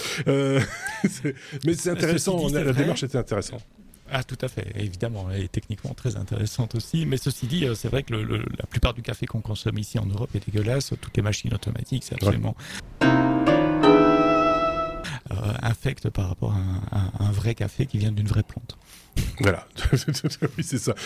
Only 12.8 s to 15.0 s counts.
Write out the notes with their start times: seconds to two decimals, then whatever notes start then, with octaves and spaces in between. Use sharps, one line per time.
13.01 C3 A#3 D#4 E4
13.46 D#3 F3 B4 C#5 D5
13.83 E3 B3 D4 G#4 E5 G5 B5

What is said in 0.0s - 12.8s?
Euh, mais c'est intéressant, Ceci dit, on a- c'est la démarche était intéressante. Ah, tout à fait, évidemment, elle est techniquement très intéressante aussi. Mais ceci dit, euh, c'est vrai que le, le- la plupart du café qu'on consomme ici en Europe est dégueulasse. Toutes les machines automatiques, c'est absolument